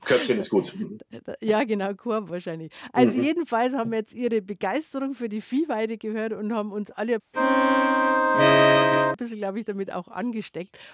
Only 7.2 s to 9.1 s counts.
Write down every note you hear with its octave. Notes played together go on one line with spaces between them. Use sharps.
C4 C#4 D#4 C5
C#3 E4 D#5